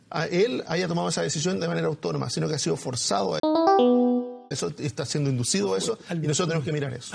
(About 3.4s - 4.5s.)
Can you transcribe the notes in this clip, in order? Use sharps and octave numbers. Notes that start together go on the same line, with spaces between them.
D#4
E4
G4
B3